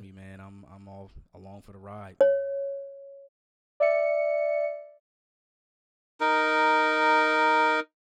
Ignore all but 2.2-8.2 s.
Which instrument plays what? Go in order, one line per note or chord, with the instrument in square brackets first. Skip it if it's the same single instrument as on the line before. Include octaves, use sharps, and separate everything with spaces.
[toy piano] C#5
[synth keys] D5 E5 C#7
[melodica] D#4 A#4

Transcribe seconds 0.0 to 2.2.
me, man, I'm I'm all along for the ride.